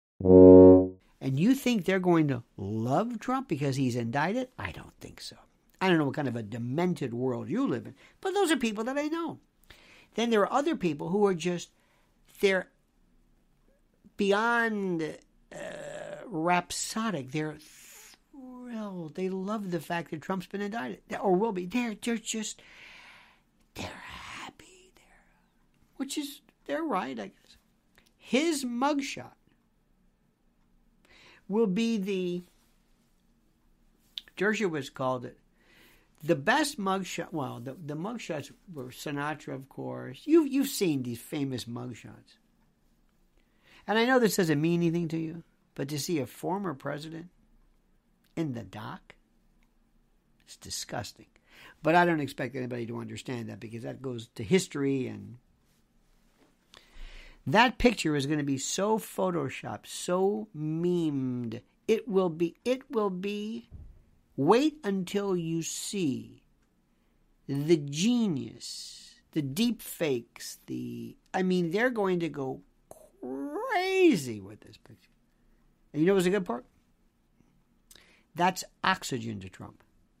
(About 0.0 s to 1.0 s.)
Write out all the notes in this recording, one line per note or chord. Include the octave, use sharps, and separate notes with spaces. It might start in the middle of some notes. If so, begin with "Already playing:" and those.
F#2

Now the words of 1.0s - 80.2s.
And you think they're going to love Trump because he's indicted? I don't think so. I don't know what kind of a demented world you live in, but those are people that I know. Then there are other people who are just, they're beyond uh, rhapsodic. They're thrilled. They love the fact that Trump's been indicted or will be. They're, they're just, they're happy. They're, which is, they're right, I guess his mugshot will be the Dershowitz called it the best mugshot. Well, the the mugshots were Sinatra, of course. You you've seen these famous mugshots, and I know this doesn't mean anything to you, but to see a former president in the dock, it's disgusting. But I don't expect anybody to understand that because that goes to history and That picture is going to be so photoshopped, so memed. It will be, it will be, wait until you see the genius, the deep fakes, the, I mean, they're going to go crazy with this picture. And you know what's a good part? That's oxygen to Trump.